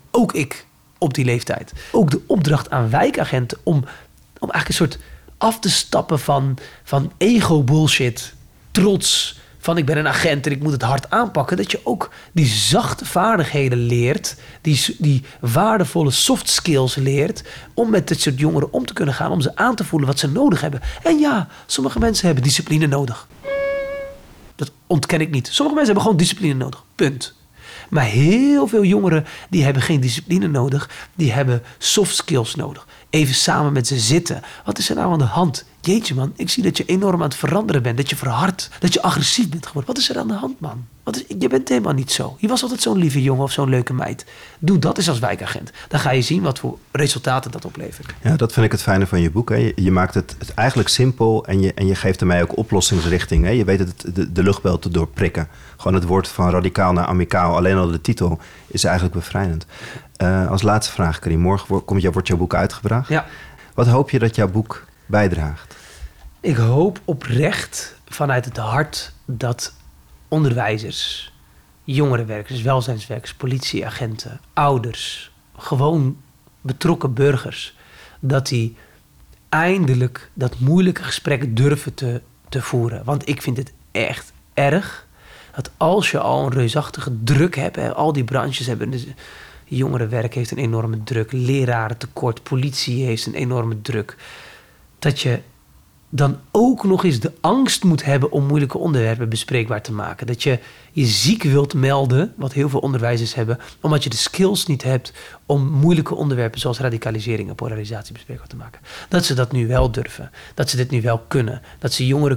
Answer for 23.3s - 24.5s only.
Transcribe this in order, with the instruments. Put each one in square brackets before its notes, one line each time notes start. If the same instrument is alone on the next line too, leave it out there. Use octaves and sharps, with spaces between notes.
[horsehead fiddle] C#5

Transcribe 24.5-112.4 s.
Dat ontken ik niet. Sommige mensen hebben gewoon discipline nodig. Punt. Maar heel veel jongeren die hebben geen discipline nodig, die hebben soft skills nodig. Even samen met ze zitten. Wat is er nou aan de hand? Jeetje man, ik zie dat je enorm aan het veranderen bent. Dat je verhard, dat je agressief bent geworden. Wat is er aan de hand man? Wat is, je bent helemaal niet zo. Je was altijd zo'n lieve jongen of zo'n leuke meid. Doe dat eens als wijkagent. Dan ga je zien wat voor resultaten dat oplevert. Ja, dat vind ik het fijne van je boek. Hè. Je, je maakt het, het, eigenlijk simpel en je, en je geeft ermee ook oplossingsrichting. Hè. Je weet het, de, de luchtbel te doorprikken. Gewoon het woord van radicaal naar amicaal. Alleen al de titel is eigenlijk bevrijdend. Uh, als laatste vraag, Karim. Morgen komt, wordt jouw boek uitgebracht. Ja. Wat hoop je dat jouw boek bijdraagt? Ik hoop oprecht vanuit het hart dat onderwijzers, jongerenwerkers, welzijnswerkers, politieagenten, ouders, gewoon betrokken burgers, dat die eindelijk dat moeilijke gesprek durven te, te voeren. Want ik vind het echt erg dat als je al een reusachtige druk hebt, hè, al die branches hebben. Dus jongerenwerk heeft een enorme druk, leraren tekort, politie heeft een enorme druk. Dat je dan ook nog eens de angst moet hebben om moeilijke onderwerpen bespreekbaar te maken. Dat je je ziek wilt melden, wat heel veel onderwijzers hebben, omdat je de skills niet hebt om moeilijke onderwerpen zoals radicalisering en polarisatie bespreekbaar te maken. Dat ze dat nu wel durven, dat ze dit nu wel kunnen, dat ze jongeren